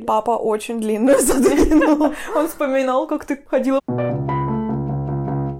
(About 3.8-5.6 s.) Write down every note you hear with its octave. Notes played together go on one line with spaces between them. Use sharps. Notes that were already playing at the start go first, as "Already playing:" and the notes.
B2
D5
C#2
C#2 B5
A3
C#2
C#2
C#2
C#2